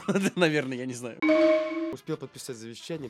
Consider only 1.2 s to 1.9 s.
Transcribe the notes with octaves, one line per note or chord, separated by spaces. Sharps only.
D#4
D#5
E4
D#5